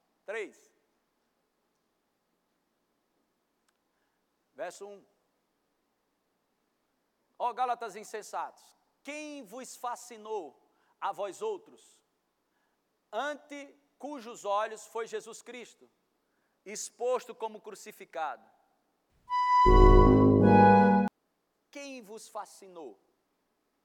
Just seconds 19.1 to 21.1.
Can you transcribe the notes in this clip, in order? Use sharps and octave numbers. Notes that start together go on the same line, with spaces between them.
B5
D#1 G#1 F#4
C4
G3 A#3 B4 G#5